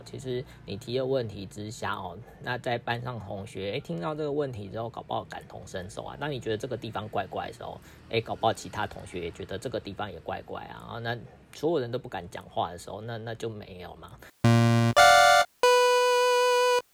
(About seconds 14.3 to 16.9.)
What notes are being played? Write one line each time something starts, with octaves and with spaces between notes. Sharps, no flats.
A#2
D5 F5 F#5
B4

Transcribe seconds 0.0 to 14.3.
其实你提的问题之下哦，那在班上同学哎听到这个问题之后，搞不好感同身受啊。当你觉得这个地方怪怪的时候，哎，搞不好其他同学也觉得这个地方也怪怪啊。那所有人都不敢讲话的时候，那那就没有嘛。